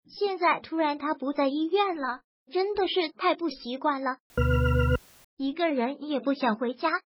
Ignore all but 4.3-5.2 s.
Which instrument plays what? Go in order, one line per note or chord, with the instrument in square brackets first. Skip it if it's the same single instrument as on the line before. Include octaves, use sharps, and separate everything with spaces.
[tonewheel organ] D2 B2 B4 F6